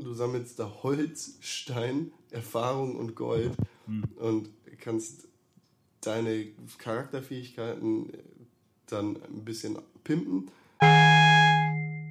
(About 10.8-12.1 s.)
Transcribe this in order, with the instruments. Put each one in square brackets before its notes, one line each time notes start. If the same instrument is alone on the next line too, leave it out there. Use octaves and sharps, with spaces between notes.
[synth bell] D#3 C7 [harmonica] G#5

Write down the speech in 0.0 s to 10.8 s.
Du sammelst da Holz, Stein, Erfahrung und Gold und kannst deine Charakterfähigkeiten dann ein bisschen pimpen,